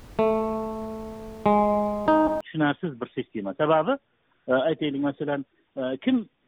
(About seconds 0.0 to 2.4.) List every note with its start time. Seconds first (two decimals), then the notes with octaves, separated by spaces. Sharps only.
0.19 A3
1.46 G#3
2.08 D#4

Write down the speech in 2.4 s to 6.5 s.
tushunarsiz bir sistema. Sababi aytaylik masalan kim